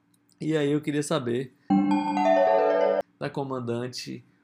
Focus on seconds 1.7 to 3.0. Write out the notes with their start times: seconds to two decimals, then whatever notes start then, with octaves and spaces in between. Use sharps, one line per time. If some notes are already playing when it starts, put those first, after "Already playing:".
Already playing: G3 D4 G5
1.91 A5
2.08 A5
2.17 F#5
2.25 E5
2.36 C#5
2.47 A4
2.58 B4
2.70 D5
2.81 C#5